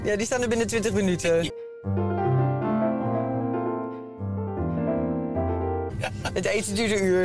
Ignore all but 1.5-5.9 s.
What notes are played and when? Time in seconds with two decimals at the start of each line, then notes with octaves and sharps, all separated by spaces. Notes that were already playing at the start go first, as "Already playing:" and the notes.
Already playing: A#4
1.84 G2
1.97 F4 A4
2.10 F4
2.17 G4
2.23 C3 F4
2.31 G4
2.38 D4 F4
2.61 A3 D4 F4
2.81 C4 E4
3.00 A#2 C4
3.14 C4 E4
3.28 C4
3.36 A#3
3.41 C4
3.53 F4 A4
3.66 F4 A4
4.18 G2
4.37 A4
4.47 G4
4.57 E2 D4 F4
4.77 A#3 D4
4.86 C4 E4
4.96 E2
5.35 F2 E4 G4
5.48 F4 A4
5.61 G4 A#4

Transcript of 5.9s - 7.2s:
Ja. Het eten duurt een uur.